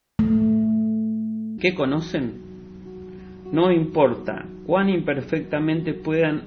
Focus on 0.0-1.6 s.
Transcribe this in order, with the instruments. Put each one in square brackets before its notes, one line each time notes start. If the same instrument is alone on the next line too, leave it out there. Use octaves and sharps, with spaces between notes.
[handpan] A3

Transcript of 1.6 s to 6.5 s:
que conocen, no importa cuán imperfectamente puedan